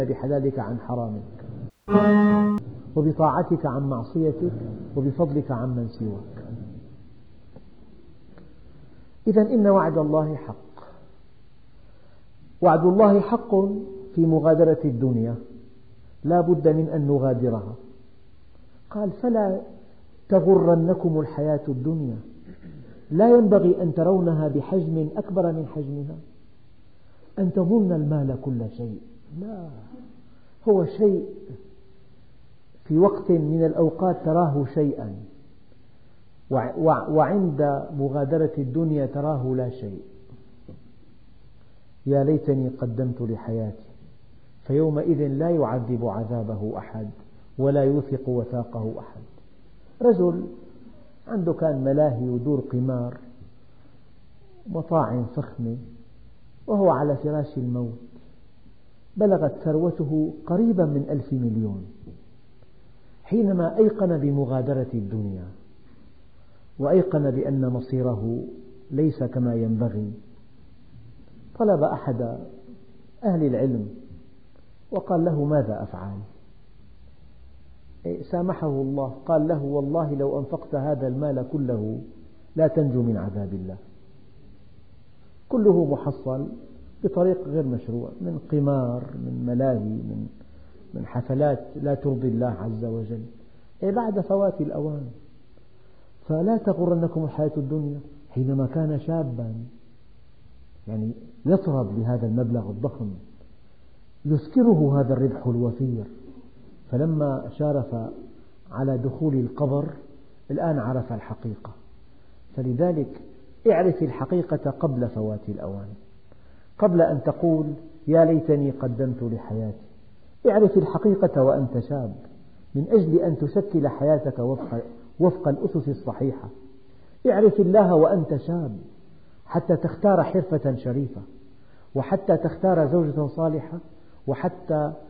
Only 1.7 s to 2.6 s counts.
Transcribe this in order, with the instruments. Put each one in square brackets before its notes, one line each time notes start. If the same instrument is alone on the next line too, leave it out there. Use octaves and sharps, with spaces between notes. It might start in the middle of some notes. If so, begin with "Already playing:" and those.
[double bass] G#3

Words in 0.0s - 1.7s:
بحلالك عن حرامك.